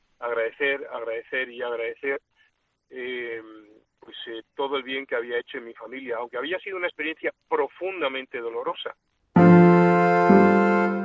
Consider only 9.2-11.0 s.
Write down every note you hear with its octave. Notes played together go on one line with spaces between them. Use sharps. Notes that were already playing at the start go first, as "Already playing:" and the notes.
F3 F4 A4 C5
G3